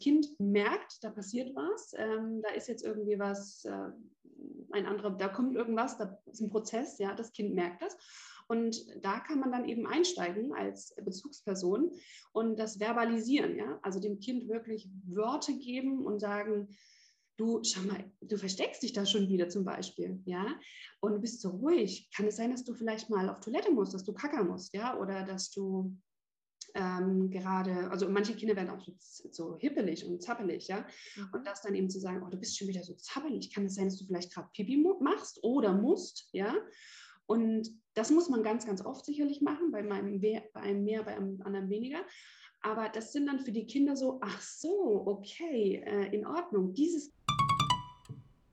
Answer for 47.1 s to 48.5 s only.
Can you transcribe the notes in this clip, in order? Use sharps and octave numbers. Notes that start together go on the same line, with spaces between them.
D6
C#6
C#6
D6
B5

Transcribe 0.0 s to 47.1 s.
Kind merkt, da passiert was, ähm, da ist jetzt irgendwie was, äh, ein anderer, da kommt irgendwas, da ist ein Prozess, ja, das Kind merkt das und da kann man dann eben einsteigen als Bezugsperson und das verbalisieren, ja, also dem Kind wirklich Wörter geben und sagen, du, schau mal, du versteckst dich da schon wieder zum Beispiel, ja, und du bist so ruhig. Kann es sein, dass du vielleicht mal auf Toilette musst, dass du kackern musst, ja, oder dass du ähm, gerade, also manche Kinder werden auch so, so hippelig und zappelig, ja, mhm. und das dann eben zu sagen, oh, du bist schon wieder so zappelig, kann es sein, dass du vielleicht gerade Pipi machst oder musst, ja, und das muss man ganz, ganz oft sicherlich machen, bei, meinem, bei einem mehr, bei einem anderen weniger. Aber das sind dann für die Kinder so, ach so, okay, äh, in Ordnung. Dieses